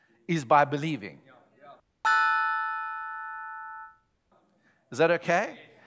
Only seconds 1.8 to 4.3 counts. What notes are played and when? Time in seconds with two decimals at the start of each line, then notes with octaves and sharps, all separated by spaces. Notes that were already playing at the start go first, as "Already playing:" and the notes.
2.05 A5 E6 F#6 A6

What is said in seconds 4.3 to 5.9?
Is that okay?